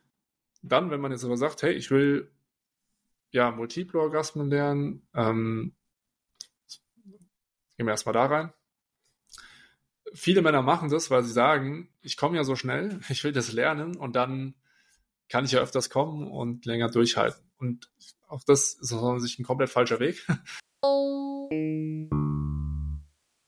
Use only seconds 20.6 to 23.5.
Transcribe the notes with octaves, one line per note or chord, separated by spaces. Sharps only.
C#4
D#3
D2